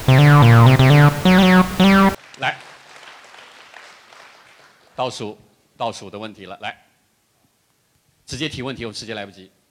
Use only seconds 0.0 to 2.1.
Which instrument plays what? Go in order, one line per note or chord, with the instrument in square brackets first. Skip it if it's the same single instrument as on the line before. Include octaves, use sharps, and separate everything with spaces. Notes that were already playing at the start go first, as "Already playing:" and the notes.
[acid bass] C3
D3
A#2
C3
C3
D3
F#3
G3
F#3
F#3
G3